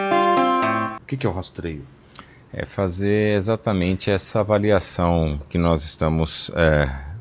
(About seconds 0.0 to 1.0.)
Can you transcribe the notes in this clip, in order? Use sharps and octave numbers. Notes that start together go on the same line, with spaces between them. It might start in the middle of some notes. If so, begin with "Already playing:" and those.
Already playing: G3
F4
C4
A2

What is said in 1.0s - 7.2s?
O que, que é o rastreio? É fazer exatamente essa avaliação que nós estamos é,